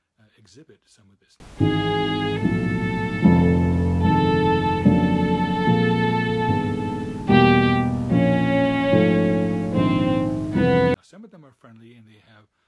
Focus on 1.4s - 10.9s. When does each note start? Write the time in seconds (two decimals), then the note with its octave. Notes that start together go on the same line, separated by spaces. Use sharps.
1.59 G#1 G#2 E3 G#4
2.40 B1 A2 F3 A3 A4
3.22 F1 F2 D3 F3
4.03 G1 F2 C3 D#3 G#3 A4
4.85 F2 C#3 F#3 A#3 D4 A4
5.67 A#2 F3 G#3 C4
6.48 G#1 G2 D#3 G#3 B3
7.29 E2 B2 G3 A#3 G4
8.10 A#1 A#2 F3 A#3 C#4
8.92 G#2 F3 A3
9.73 A#1 G#2 D#3 C4
10.55 F2 C3 E3 G3 B3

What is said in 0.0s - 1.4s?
uh, exhibit some of this.